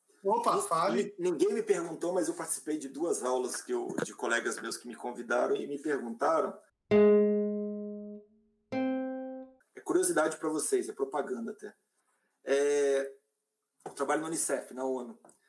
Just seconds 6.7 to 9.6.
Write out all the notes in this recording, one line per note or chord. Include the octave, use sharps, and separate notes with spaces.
G#3
C4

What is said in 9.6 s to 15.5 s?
É curiosidade para vocês, é propaganda até. É, eu trabalho no Unicef, na ONU.